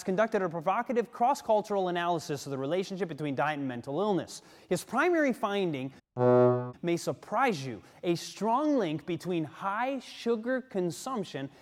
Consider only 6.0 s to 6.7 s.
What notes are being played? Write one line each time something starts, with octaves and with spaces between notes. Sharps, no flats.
B2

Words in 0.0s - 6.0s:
conducted a provocative cross cultural analysis of the relationship between diet and mental illness. His primary finding